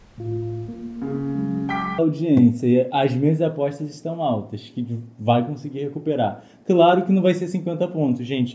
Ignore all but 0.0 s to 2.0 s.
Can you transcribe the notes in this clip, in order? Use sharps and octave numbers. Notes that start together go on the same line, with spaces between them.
A2 F4
A#3
C#3
F#3 G#3
G5 D6 B6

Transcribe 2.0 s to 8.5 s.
audiência. E as minhas apostas estão altas, que vai conseguir recuperar. Claro que não vai ser 50 pontos, gente,